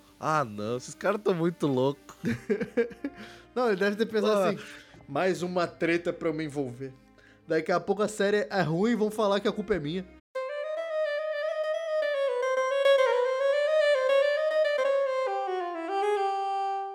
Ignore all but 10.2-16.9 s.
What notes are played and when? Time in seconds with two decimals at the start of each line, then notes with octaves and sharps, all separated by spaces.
10.35 C5
10.49 D5
10.63 D#5
10.77 E5
10.90 D#5
11.05 D5
11.18 D#5
11.32 D5
11.42 D#5
11.49 E5
11.53 D#5
11.63 D#5
11.74 E5
11.87 D#5
12.02 D5
12.15 C#5
12.28 B4
12.42 C5
12.57 C5
12.71 C#5
12.85 C#5
12.98 C5
13.06 A#4
13.12 B4
13.26 C5
13.40 C#5
13.54 D5
13.67 D#5
13.81 D5
13.95 C5
14.09 C#5
14.23 D5
14.37 D#5
14.50 D#5
14.64 D5
14.78 C5
14.84 C#5
15.06 C5
15.27 G4
15.47 F#4
15.61 F4
15.74 E4
15.89 G4
16.02 G#4
16.16 G4